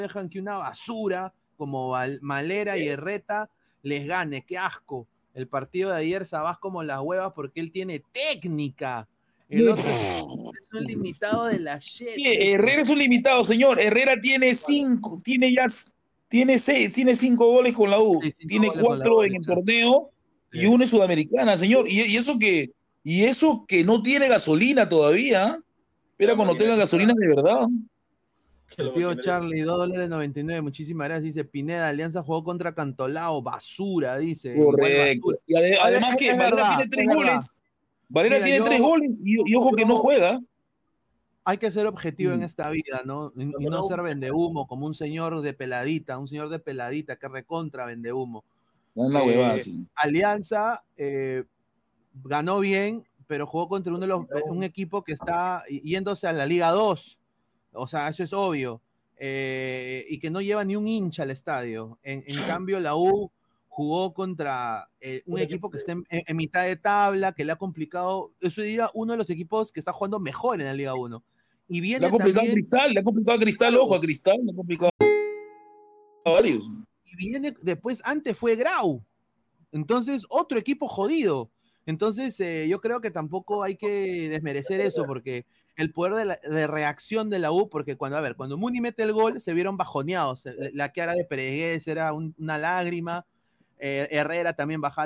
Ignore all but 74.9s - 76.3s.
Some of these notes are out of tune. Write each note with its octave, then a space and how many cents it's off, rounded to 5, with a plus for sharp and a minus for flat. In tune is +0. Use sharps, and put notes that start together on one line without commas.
G#4 +10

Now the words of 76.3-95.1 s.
a varios. y viene después, antes fue Grau. Entonces, otro equipo jodido. Entonces, eh, yo creo que tampoco hay que desmerecer eso, porque el poder de, la- reacción de la U, porque cuando, a ver, cuando Muni mete el gol, se vieron bajoneados. Eh, La cara de Peregués era un- una lágrima, eh, Herrera también bajaba